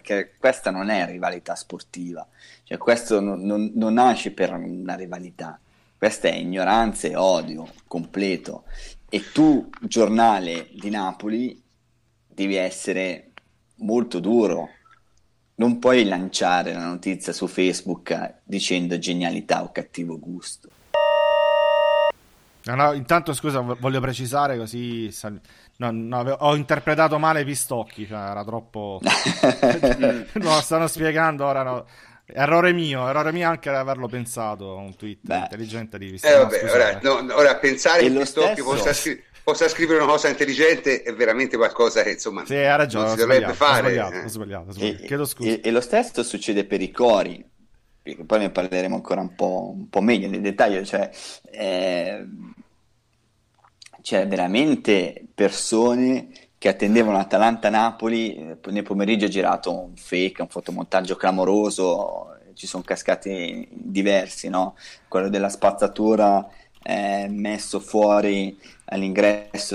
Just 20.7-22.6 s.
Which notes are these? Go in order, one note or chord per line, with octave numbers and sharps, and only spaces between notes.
D5 D#5 A#5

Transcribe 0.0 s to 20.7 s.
che questa non è rivalità sportiva, cioè questo non, non, non nasce per una rivalità, questa è ignoranza e odio completo e tu, giornale di Napoli, devi essere molto duro. Non puoi lanciare la notizia su Facebook dicendo genialità o cattivo gusto.